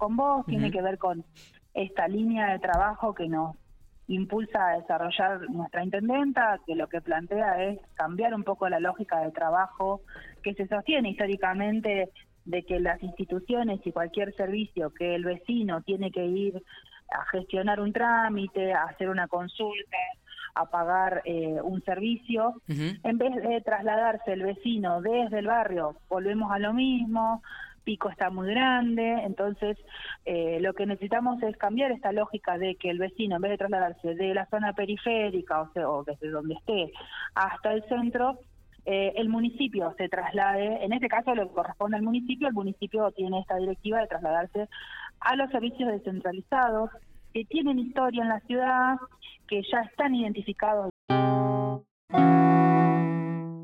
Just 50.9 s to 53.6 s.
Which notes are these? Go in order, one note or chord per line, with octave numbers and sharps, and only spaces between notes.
C3 G#3 G4
E3 C#4 F#4 F5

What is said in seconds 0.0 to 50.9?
con vos, tiene que ver con esta línea de trabajo que nos impulsa a desarrollar nuestra intendenta, que lo que plantea es cambiar un poco la lógica de trabajo que se sostiene históricamente de que las instituciones y cualquier servicio que el vecino tiene que ir a gestionar un trámite, a hacer una consulta, a pagar eh, un servicio, en vez de trasladarse el vecino desde el barrio, volvemos a lo mismo, pico está muy grande, entonces eh, lo que necesitamos es cambiar esta lógica de que el vecino, en vez de trasladarse de la zona periférica o, sea, o desde donde esté hasta el centro, eh, el municipio se traslade, en este caso lo que corresponde al municipio, el municipio tiene esta directiva de trasladarse a los servicios descentralizados que tienen historia en la ciudad, que ya están identificados